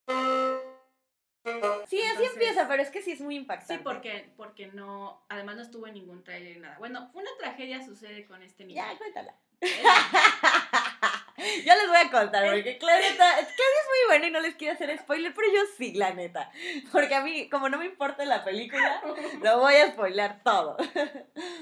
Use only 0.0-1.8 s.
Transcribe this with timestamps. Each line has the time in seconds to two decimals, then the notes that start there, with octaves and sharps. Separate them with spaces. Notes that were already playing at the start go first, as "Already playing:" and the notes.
0.09 C4
1.46 A#3
1.62 G#3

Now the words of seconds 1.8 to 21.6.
Sí, así empieza, pero es que sí es muy impactante. Sí, porque, porque no, además no estuvo en ningún trailer ni nada. Bueno, una tragedia sucede con este niño. Ya, cuéntala. yo les voy a contar, porque Claudia, Claudia es muy buena y no les quiero hacer spoiler, pero yo sí, la neta. Porque a mí, como no me importa la película, lo voy a spoiler todo.